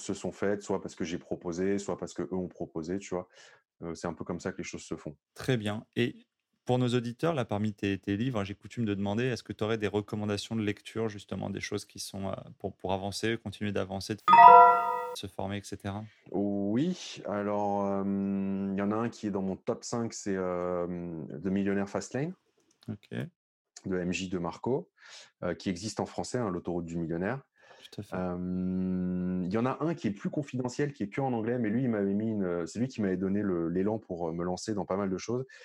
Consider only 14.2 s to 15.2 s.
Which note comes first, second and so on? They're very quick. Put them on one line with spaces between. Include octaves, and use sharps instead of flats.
D#6 A#5 F5 B5 B4